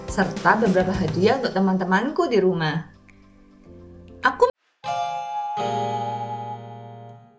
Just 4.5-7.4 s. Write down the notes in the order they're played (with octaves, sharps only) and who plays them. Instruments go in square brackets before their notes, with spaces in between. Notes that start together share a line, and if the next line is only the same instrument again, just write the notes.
[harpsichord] C5 D5 F5 [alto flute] G#5
[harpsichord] A#2 G3 G#3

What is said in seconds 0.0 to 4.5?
serta beberapa hadiah untuk teman-temanku di rumah. Aku